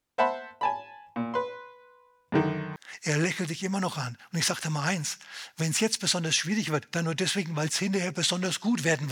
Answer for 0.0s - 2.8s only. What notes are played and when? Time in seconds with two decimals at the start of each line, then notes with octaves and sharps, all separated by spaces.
0.18 C5 E5 F#5 A5 B5 C6
0.61 G#5 A5 B5
1.16 A#2
1.34 B4 C6
2.32 F#2 D3 D#3